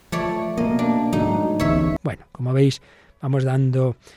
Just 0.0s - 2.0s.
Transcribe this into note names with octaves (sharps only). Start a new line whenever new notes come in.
F3 A3 C#5 D5
B2 A#3 D#5
D4
G#2 F#3 A3 D#4
D1 A1 E2 C#5 E5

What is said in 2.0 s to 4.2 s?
Bueno, como veis, vamos dando